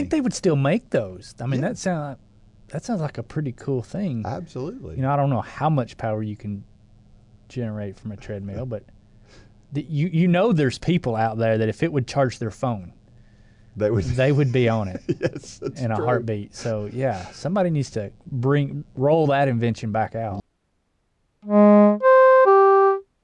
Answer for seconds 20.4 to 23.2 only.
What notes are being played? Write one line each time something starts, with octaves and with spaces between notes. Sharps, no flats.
G#3
C5
G4